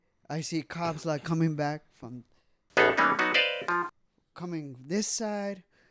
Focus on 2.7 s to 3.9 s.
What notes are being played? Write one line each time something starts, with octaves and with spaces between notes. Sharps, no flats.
A1 E2 B3 D#4 G#4 A4
E3 G3 A#3 B3 C#4 D#4
F#3 B3 D#4 F#4
B4 C5 D5 D#5 F5
F3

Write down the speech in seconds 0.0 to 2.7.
I see cops like coming back from